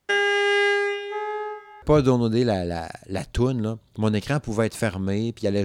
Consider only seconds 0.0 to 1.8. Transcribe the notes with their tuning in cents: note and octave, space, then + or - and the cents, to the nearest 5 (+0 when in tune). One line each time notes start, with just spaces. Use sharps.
G#4 -40
G#4 +30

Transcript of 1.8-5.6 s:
pas downloadé la, la, la toune, là, mon écran pouvait être fermé, puis il allait